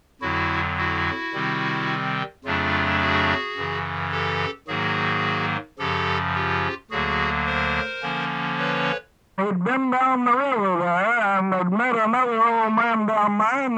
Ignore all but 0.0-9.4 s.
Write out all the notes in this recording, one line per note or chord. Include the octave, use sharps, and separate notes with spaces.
F2 D3 F#3 E4 F#4
E4 F#4
C3 D#3 G3 C4
F2 C#3 F#3 A3 D4 F4
F#4 G#4
F#2 C#3 E3
G4 A4
G#2 D#3 F#3 A#3 F#4 G#4
F#2 C#3 F3 G4 A4
F4 G4
D2 D3 F#3 A#3 F#4 G#4
A#4 C5
D3 F3 A#3 C#4
B4 C#5